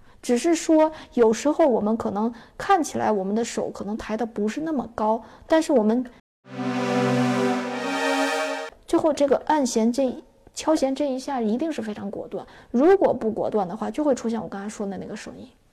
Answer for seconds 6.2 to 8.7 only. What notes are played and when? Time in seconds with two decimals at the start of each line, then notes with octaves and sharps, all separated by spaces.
6.44 C3 G3 B3
7.61 C#4 A#4 D#5 G5 A5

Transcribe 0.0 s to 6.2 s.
只是说有时候我们可能看起来我们的手可能抬的不是那么高，但是我们